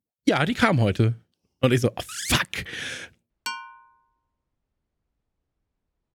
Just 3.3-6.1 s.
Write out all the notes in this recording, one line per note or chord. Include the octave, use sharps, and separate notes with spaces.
A#5 C6 F#6 D7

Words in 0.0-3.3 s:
ja, die kam heute. Und ich so, oh, fuck.